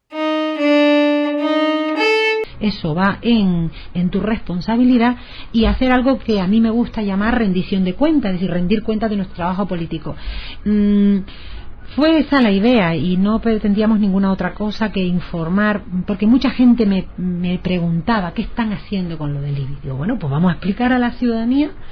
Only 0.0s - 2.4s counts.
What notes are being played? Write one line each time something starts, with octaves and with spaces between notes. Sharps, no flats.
D#4
D4
D#4
A4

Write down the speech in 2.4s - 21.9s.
eso va en, en, tu responsabilidad y hacer algo que a mí me gusta llamar rendición de cuentas, es decir, rendir cuentas de nuestro trabajo político. Mm, fue esa la idea y no pretendíamos ninguna otra cosa que informar, porque mucha gente me, me preguntaba qué están haciendo con lo del IBI. Digo, bueno, pues vamos a explicar a la ciudadanía